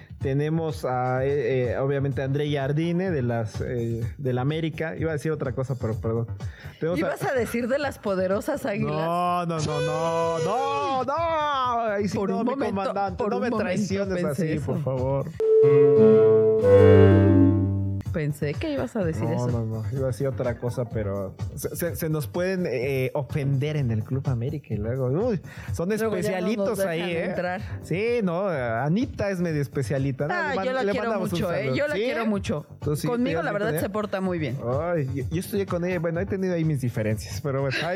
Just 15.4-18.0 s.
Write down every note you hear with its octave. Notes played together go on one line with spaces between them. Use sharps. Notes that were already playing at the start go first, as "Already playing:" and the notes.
Already playing: A4
C#3
A2
G2 B4
A4
G4
E4
C#4